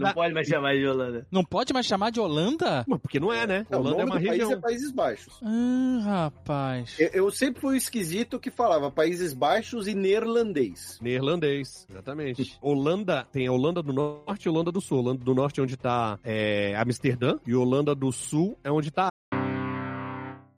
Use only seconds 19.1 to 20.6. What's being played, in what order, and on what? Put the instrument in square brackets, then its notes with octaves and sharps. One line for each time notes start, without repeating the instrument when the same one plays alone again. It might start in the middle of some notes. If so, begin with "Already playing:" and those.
[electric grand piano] G2 C3